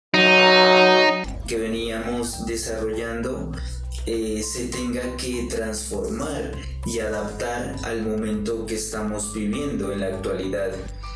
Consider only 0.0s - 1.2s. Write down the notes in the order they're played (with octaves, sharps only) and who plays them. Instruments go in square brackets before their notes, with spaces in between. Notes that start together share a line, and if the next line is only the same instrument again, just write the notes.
[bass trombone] F#3 [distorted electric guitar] D#4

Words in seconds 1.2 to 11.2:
que veníamos desarrollando eh, se tenga que transformar y adaptar al momento que estamos viviendo en la actualidad.